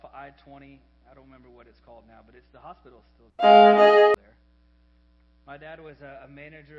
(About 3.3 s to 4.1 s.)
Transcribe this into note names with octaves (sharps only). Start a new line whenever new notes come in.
G#3 F5
G#4 D#5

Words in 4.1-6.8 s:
there. My dad was a, a manager